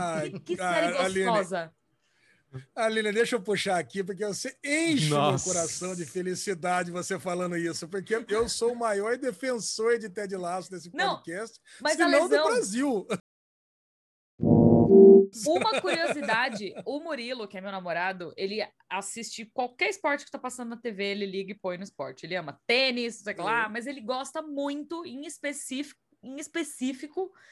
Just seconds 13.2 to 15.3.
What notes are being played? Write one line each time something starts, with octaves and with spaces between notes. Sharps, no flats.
G#1 E2 A#2
G3 A3 A#3 E4 G4